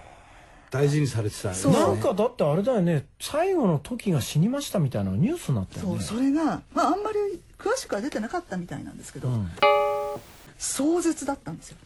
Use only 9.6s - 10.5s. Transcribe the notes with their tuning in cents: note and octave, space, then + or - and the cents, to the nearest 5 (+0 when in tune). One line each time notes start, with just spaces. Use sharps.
G#4 +0 D5 -25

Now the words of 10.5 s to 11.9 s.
壮絶だったんですよ。